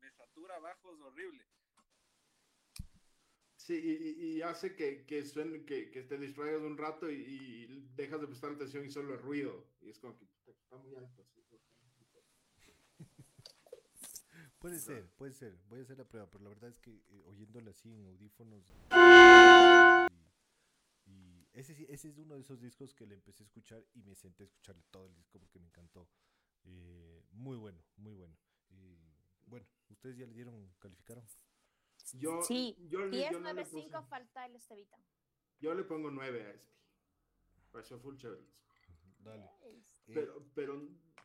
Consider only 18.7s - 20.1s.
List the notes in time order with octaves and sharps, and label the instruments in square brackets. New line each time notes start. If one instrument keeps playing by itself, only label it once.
[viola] F4 F#5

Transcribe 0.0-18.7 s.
me satura bajos horrible. Sí, y, hace que, que, suene, que, que te distraigas un rato y, y dejas de prestar atención y solo el ruido. Y es como que está muy alto. sí, Puede ser, puede ser. Voy a hacer la prueba, pero la verdad es que eh, oyéndole así en audífonos